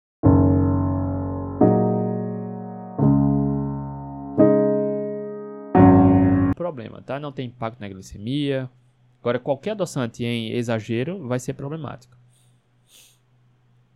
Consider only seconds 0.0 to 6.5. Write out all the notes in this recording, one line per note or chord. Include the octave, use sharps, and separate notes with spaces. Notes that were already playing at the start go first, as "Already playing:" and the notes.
F#1 F#2 D#3
A#2 F#3 D#4 G#4
C#2 C#3 G#3
C#3 G#3 D#4 G#4
G#1 F#2 F#3